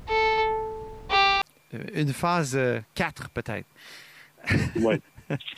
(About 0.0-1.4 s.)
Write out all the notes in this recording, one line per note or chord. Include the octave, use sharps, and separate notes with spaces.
A4
G4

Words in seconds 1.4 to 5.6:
Une phase 4, peut-être. Ouais.